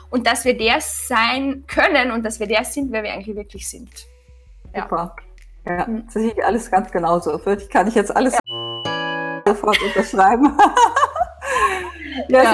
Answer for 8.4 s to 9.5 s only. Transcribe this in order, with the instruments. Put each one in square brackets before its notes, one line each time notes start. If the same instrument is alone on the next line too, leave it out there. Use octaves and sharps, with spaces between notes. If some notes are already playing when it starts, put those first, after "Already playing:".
[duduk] A#2 [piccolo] F#7
[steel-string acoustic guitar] E3 C#4 D5 [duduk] B4 [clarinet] G#5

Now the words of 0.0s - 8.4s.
und dass wir der sein können und dass wir der sind, wer wir eigentlich wirklich sind. Ja. Super. Ja, hm. das sehe ich alles ganz genauso. Ich kann ich jetzt alles ja.